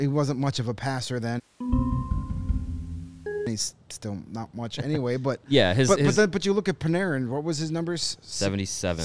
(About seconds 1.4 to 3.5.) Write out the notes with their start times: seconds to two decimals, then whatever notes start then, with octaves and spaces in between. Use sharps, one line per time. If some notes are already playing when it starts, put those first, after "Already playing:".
1.60 B3
1.72 B2 C4
1.92 C3
2.11 D3
2.30 F2
2.49 E2
3.26 G#4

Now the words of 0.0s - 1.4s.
He wasn't much of a passer then.